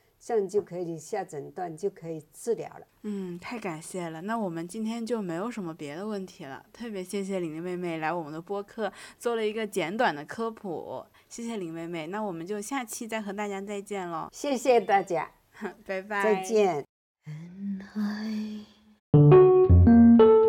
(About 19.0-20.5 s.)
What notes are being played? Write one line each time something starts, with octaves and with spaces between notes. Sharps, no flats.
D3
F#4
F2
A#3
A4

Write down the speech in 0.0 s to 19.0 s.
这样就可以下诊断，就可以治疗了。嗯，太感谢了。那我们今天就没有什么别的问题了，特别谢谢玲玲妹妹来我们的播客做了一个简短的科普，谢谢林妹妹。那我们就下期再和大家再见喽， 谢谢大家，拜拜，再。见。And I